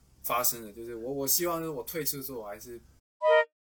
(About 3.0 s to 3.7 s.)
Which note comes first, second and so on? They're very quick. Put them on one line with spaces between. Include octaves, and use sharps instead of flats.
B5 D#5 A#4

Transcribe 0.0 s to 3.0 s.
发生的。就是我我希望是我退出之后，我还是